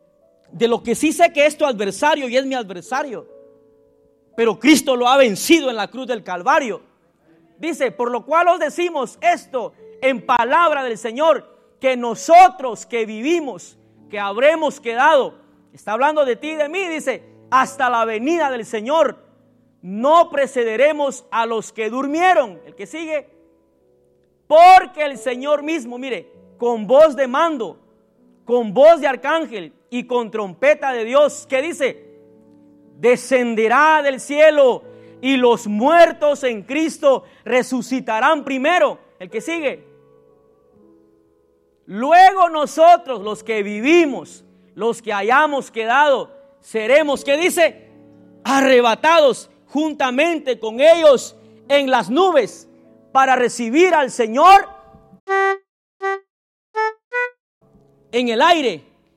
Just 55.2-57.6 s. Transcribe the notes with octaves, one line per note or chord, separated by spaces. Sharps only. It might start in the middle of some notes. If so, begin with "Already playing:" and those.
G4
G4
A4
B4